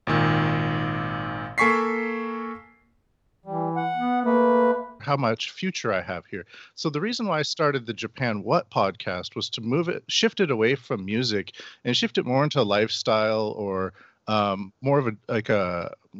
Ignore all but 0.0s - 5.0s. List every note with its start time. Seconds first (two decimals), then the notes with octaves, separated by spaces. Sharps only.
0.07 G#1 A#2 D#3
1.58 A#3 A4 G#5 C#6 B6 C7
3.46 E3 G3
3.76 F#5
3.96 B3
4.25 A3 A#3 B4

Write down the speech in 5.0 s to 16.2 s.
how much future i have here. So the reason why i started the japan WUT podcast was to move it shift it away from music and shift it more into lifestyle or um, more of a like a